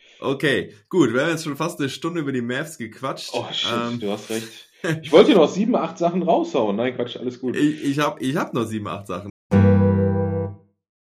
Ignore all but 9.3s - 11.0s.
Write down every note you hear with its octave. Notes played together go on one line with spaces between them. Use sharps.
G2 E3 G3 A#3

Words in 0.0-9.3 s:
okay. gut. Wir haben jetzt schon fast eine Stunde über die Mavs gequatscht. Oh shit, ähm, du hast recht. Ich wollte noch sieben, acht Sachen raushauen. Nein, Quatsch, alles gut. Ich, ich habe ich hab noch sieben, acht Sachen.